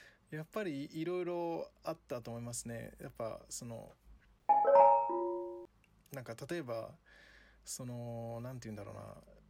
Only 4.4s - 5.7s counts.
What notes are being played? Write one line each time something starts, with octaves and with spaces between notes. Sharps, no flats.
G#5
A#4 C#5
A#5
G#5
F4